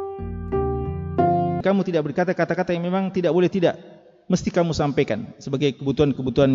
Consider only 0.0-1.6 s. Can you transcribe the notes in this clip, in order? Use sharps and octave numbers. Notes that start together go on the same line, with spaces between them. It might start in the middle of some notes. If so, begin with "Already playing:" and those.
Already playing: G4
G1 F2 F3 A#3
D2 C3 A#3 D4 G4
F2 D3 F3
G2 D3 F3 C4 F4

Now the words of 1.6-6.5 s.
kamu tidak berkata kata-kata yang memang tidak boleh tidak mesti kamu sampaikan sebagai kebutuhan-kebutuhan